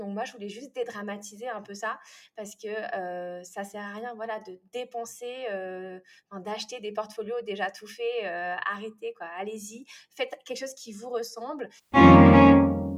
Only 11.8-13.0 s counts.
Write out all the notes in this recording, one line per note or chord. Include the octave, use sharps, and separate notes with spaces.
F2 D#3 G3 A#3 C#4 F4
C#4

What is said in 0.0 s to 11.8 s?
Donc moi, je voulais juste dédramatiser un peu ça parce que euh, ça sert à rien, voilà, de dépenser, euh, d'acheter des portfolios déjà tout faits. Euh, arrêtez, quoi. Allez-y, faites quelque chose qui vous ressemble.